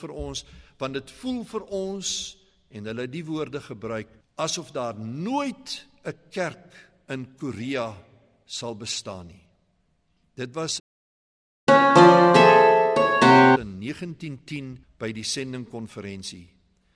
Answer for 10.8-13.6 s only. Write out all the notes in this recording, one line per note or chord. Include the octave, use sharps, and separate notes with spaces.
C#4
F3 C5 D5
G#4 A4 E5
C#5
C3 C5 F#5